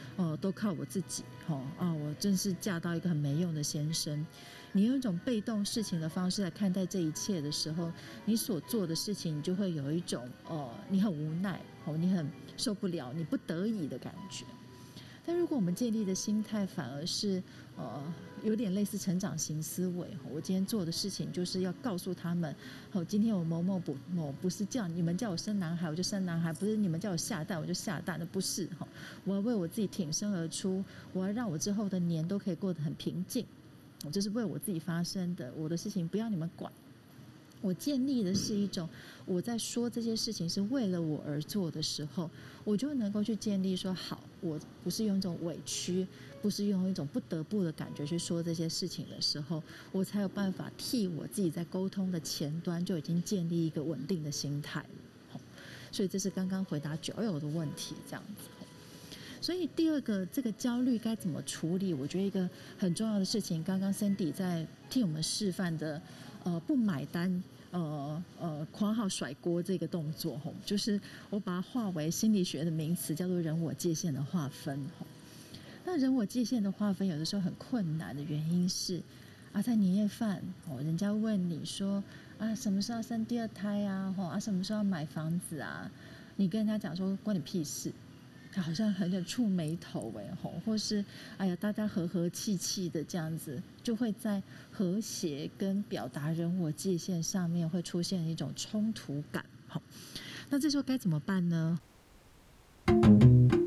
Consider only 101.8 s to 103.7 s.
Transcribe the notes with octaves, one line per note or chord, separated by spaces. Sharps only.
A3 F4
G#2 G#3
D#2 B2
D#4 F4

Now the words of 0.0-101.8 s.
哦，都靠我自己，吼，啊，我真是嫁到一个很没用的先生。你用一种被动事情的方式来看待这一切的时候，你所做的事情，你就会有一种，哦，你很无奈，哦，你很受不了，你不得已的感觉。但如果我们建立的心态反而是，呃，有点类似成长型思维，我今天做的事情就是要告诉他们，哦，今天我某某不某不是叫你们叫我生男孩我就生男孩，不是你们叫我下蛋我就下蛋，那不是哈，我要为我自己挺身而出，我要让我之后的年都可以过得很平静，我这是为我自己发生的，我的事情不要你们管。我建立的是一种，我在说这些事情是为了我而做的时候，我就能够去建立说，好，我不是用一种委屈，不是用一种不得不的感觉去说这些事情的时候，我才有办法替我自己在沟通的前端就已经建立一个稳定的心态了。所以这是刚刚回答九友的问题，这样子。所以第二个，这个焦虑该怎么处理？我觉得一个 很重要的事情，刚刚 Cindy 在替我们示范的。呃，不买单，呃呃，括号甩锅这个动作吼，就是我把它化为心理学的名词，叫做人我界限的划分吼。那人我界限的划分，有的时候很困难的原因是，啊，在年夜饭哦，人家问你说啊，什么时候生第二胎啊？吼啊，什么时候要买房子啊？你跟人家讲说，关你屁事。好像很有触眉头哎吼，或是哎呀，大家和和气气的这样子，就会在和谐跟表达人我界限上面会出现一种冲突感吼。那这时候该怎么办呢？